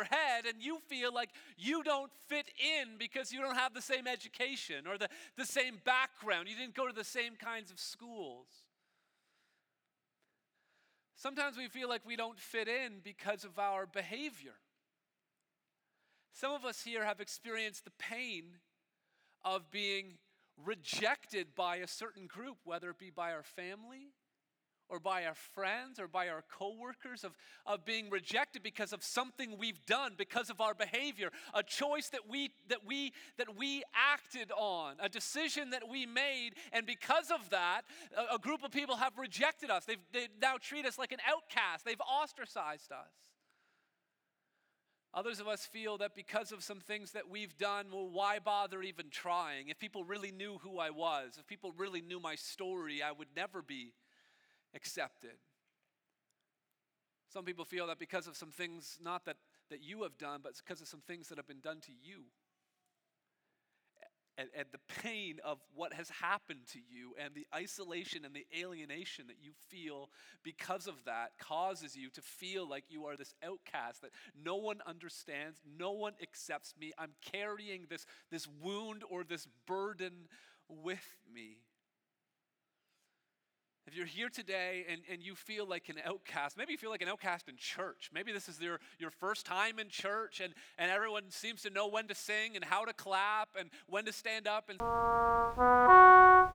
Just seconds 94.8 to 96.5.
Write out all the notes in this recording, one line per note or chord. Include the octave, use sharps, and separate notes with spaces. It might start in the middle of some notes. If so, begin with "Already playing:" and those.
Already playing: A#3
B3
F#4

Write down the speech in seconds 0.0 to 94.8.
head, and you feel like you don't fit in because you don't have the same education or the, the same background. You didn't go to the same kinds of schools. Sometimes we feel like we don't fit in because of our behavior. Some of us here have experienced the pain of being rejected by a certain group, whether it be by our family or by our friends or by our coworkers, of, of being rejected because of something we've done, because of our behavior, a choice that we that we that we acted on, a decision that we made, and because of that, a, a group of people have rejected us. They've, they now treat us like an outcast. They've ostracized us. Others of us feel that because of some things that we've done, well, why bother even trying? If people really knew who I was, if people really knew my story, I would never be accepted. Some people feel that because of some things, not that, that you have done, but because of some things that have been done to you. And, and the pain of what has happened to you and the isolation and the alienation that you feel because of that causes you to feel like you are this outcast, that no one understands, no one accepts me. I'm carrying this, this wound or this burden with me. If you're here today and, and you feel like an outcast, maybe you feel like an outcast in church. Maybe this is your, your first time in church and, and everyone seems to know when to sing and how to clap and when to stand up and